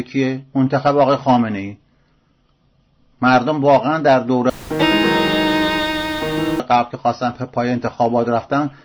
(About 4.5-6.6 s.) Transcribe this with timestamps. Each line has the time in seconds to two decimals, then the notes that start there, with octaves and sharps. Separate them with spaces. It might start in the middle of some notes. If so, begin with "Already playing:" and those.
4.70 D#3
4.80 E3 D#4
4.91 E3 G#3
5.03 D#3 F#3
5.15 D#3
5.27 E3
6.21 D#3
6.37 E3